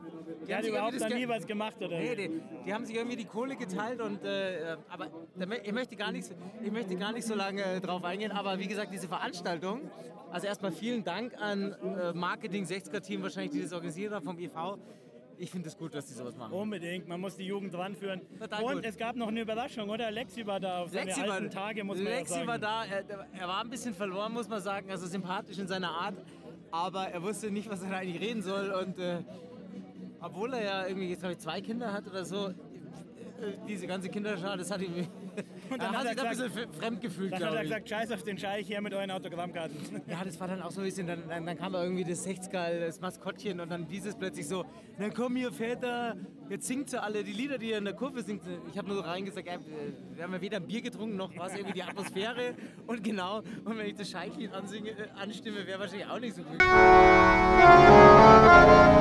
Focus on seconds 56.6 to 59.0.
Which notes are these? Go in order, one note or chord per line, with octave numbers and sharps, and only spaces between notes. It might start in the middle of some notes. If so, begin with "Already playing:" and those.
Already playing: F#4 F#5
A2 F#3 A3
D2 C#3 F#3 F4 F5
G#3 G#4
A3 A4
F2 D3 G#3 F4 F5
F4 F5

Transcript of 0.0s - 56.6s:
Der hat sich überhaupt noch nie was gemacht, oder? Nee, die, die haben sich irgendwie die Kohle geteilt und äh, aber ich möchte gar nicht, so- ich möchte gar nicht so lange äh, drauf eingehen, aber wie gesagt, diese Veranstaltung, also erstmal vielen Dank an äh, Marketing 60er Team wahrscheinlich, die das organisiert haben vom EV. Ich finde es gut, dass die sowas machen. Unbedingt, man muss die Jugend ranführen. Und gut. es gab noch eine Überraschung, oder? Lexi war da auf seine Lexi alten war, Tage, muss man ja Lexi sagen. war da, er, er war ein bisschen verloren, muss man sagen, also sympathisch in seiner Art, aber er wusste nicht, was er eigentlich reden soll und äh, obwohl er ja irgendwie jetzt ich zwei Kinder hat oder so, äh, diese ganze Kinderschar, das hat ihm, Und dann hat hat sich da er ein gesagt- bisschen fremd gefühlt, Dann hat er gesagt, scheiß auf den Scheich hier mit euren Autogrammkarten. Ja, das war dann auch so ein bisschen, dann, dann, dann kam irgendwie das Sechzgal, das Maskottchen und dann hieß es plötzlich so, na komm hier Väter, jetzt singt sie alle die Lieder, die ihr in der Kurve singt. Ich habe nur so reingesagt, äh, wir haben ja weder ein Bier getrunken, noch war es irgendwie die Atmosphäre und genau, und wenn ich das ansinge, äh, anstimme, wäre wahrscheinlich auch nicht so gut